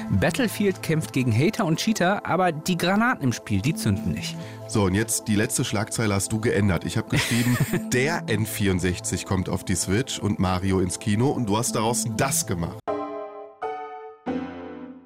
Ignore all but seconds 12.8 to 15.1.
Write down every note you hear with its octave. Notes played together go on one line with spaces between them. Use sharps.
D4 G#4 D#5 E5 G5 C6
A4 F#5 D#6
F2 D3 B3 C4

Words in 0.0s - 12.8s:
Battlefield kämpft gegen Hater und Cheater, aber die Granaten im Spiel, die zünden nicht. So, und jetzt die letzte Schlagzeile hast du geändert. Ich habe geschrieben, der N64 kommt auf die Switch und Mario ins Kino und du hast daraus das gemacht.